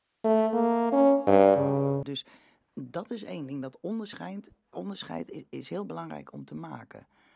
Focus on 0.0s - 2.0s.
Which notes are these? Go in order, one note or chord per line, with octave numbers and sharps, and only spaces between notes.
A3
A#3
C#4
G2
C#3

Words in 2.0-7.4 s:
Dus dat is één ding. Dat onderscheid, onderscheid is heel belangrijk om te maken.